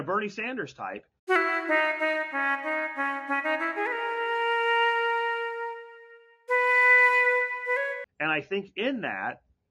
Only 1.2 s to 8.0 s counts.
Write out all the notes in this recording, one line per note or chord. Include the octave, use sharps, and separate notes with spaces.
F#4
E4
D#4
D#4
C#4
D#4
C#4
C#4
D#4
E4
G#4
B4
A#4
B4
B4
C#5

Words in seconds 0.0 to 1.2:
Bernie Sanders type.